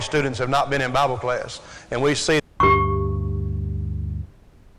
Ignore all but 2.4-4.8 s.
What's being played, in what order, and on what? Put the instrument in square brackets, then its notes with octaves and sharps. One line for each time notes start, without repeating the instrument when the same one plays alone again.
[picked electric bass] D2 G2 [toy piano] G4 C#6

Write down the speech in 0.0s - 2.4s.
students have not been in Bible class. And we see